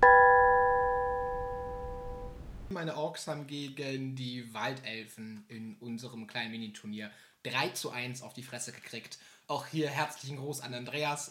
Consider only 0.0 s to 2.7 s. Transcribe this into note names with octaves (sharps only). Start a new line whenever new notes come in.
B4 G5 B5 G#6 A6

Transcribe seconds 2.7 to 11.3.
Meine Orks haben gegen die Waldelfen in unserem kleinen Miniturnier 3 zu 1 auf die Fresse gekriegt. Auch hier herzlichen Gruß an Andreas.